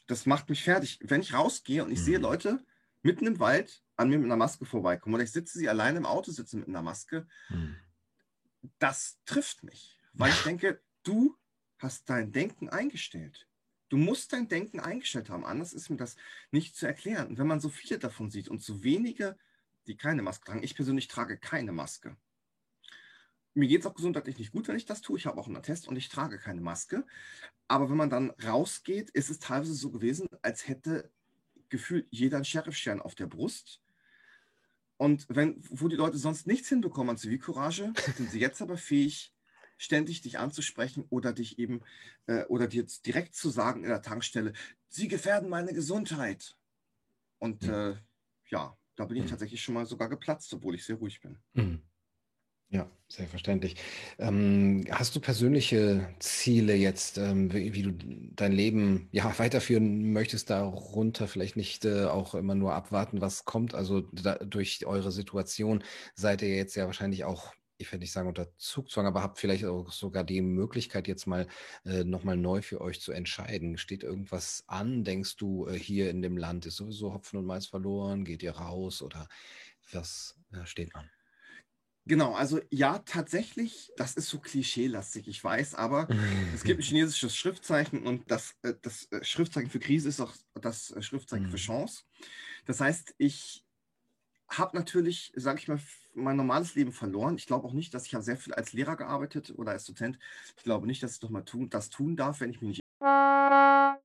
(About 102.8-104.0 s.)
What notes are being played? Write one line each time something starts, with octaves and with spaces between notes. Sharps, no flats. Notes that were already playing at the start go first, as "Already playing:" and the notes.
C#4
C#4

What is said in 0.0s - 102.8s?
Das macht mich fertig. Wenn ich rausgehe und ich mhm. sehe Leute mitten im Wald an mir mit einer Maske vorbeikommen oder ich sitze sie alleine im Auto sitzen mit einer Maske, mhm. das trifft mich, weil ich denke, du hast dein Denken eingestellt. Du musst dein Denken eingestellt haben, anders ist mir das nicht zu erklären. Und wenn man so viele davon sieht und so wenige, die keine Maske tragen, ich persönlich trage keine Maske. Mir geht es auch gesundheitlich nicht gut, wenn ich das tue. Ich habe auch einen Attest und ich trage keine Maske. Aber wenn man dann rausgeht, ist es teilweise so gewesen, als hätte gefühlt jeder einen Sheriffstern auf der Brust. Und wenn, wo die Leute sonst nichts hinbekommen an Zivilcourage, sind sie jetzt aber fähig, ständig dich anzusprechen oder dich eben äh, oder dir direkt zu sagen in der Tankstelle, sie gefährden meine Gesundheit. Und mhm. äh, ja, da bin ich mhm. tatsächlich schon mal sogar geplatzt, obwohl ich sehr ruhig bin. Mhm. Ja, selbstverständlich. Ähm, hast du persönliche Ziele jetzt, ähm, wie, wie, du dein Leben ja weiterführen möchtest, darunter vielleicht nicht äh, auch immer nur abwarten, was kommt? Also da, durch eure Situation seid ihr jetzt ja wahrscheinlich auch, ich will nicht sagen unter Zugzwang, aber habt vielleicht auch sogar die Möglichkeit, jetzt mal äh, nochmal neu für euch zu entscheiden. Steht irgendwas an? Denkst du, äh, hier in dem Land ist sowieso Hopfen und Malz verloren? Geht ihr raus oder was äh, steht an? Genau, also ja, tatsächlich, das ist so klischeelastig, ich weiß, aber es gibt ein chinesisches Schriftzeichen und das, äh, das äh, Schriftzeichen für Krise ist auch das äh, Schriftzeichen für mhm. Chance. Das heißt, ich habe natürlich, sage ich mal, mein normales Leben verloren. Ich glaube auch nicht, dass ich habe sehr viel als Lehrer gearbeitet oder als Dozent. Ich glaube nicht, dass ich doch mal tun, das tun darf, wenn ich mich nicht